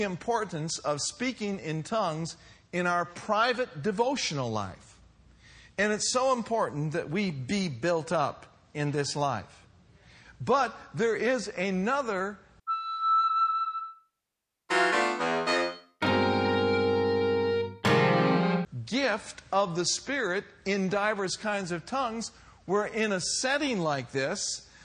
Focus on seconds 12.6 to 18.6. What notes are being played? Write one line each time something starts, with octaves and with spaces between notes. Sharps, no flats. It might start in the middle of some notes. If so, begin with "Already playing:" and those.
E6
E3 F#3 F4
A3 B3 D4 F4
E2
F2 D#5
G2 B2 G#3 C4 D#4 A#4 A#5
C3 D#3 F3 G3 G#3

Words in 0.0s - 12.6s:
importance of speaking in tongues in our private devotional life. And it's so important that we be built up in this life. But there is another